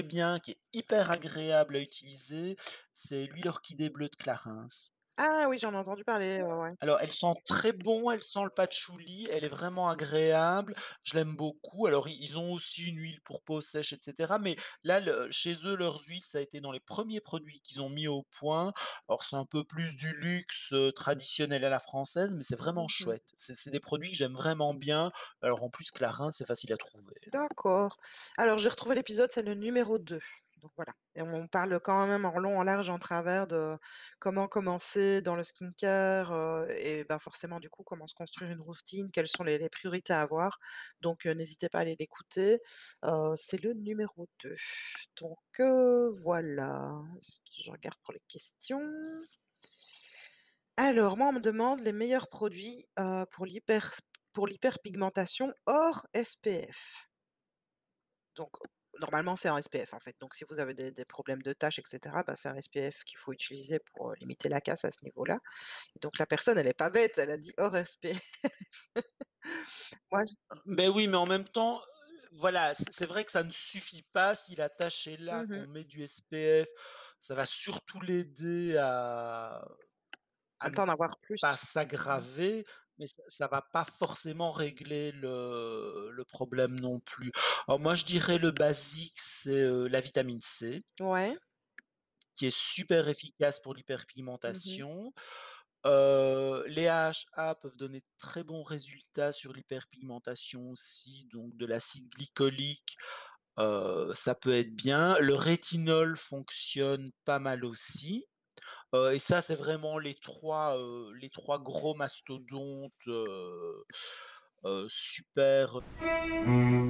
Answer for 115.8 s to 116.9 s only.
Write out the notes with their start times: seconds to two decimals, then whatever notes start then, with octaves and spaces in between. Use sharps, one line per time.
115.99 E4
116.43 B2